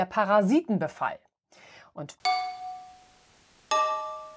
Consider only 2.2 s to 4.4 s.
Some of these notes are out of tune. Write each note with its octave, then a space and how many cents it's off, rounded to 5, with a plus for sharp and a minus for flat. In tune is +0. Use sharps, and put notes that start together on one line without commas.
F#5 -5 D6 -5
D#5 +0 A5 -25 D6 +0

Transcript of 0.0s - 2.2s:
Parasitenbefall. Und